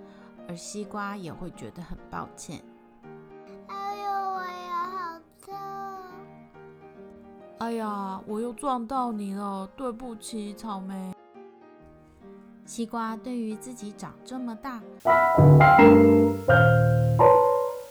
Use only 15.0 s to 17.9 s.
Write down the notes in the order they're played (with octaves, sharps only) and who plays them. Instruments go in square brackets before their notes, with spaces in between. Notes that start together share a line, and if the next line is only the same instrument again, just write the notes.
[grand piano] E5 F#5 B5 E6 F6 B6
D1 D#5
F5 G5 C6 E6 F6 C7
G2 A3 A#4 A#5 C7 E7
D#1 C5 F5 F6 G6
B4 C#5 D5 A5 A#5 C6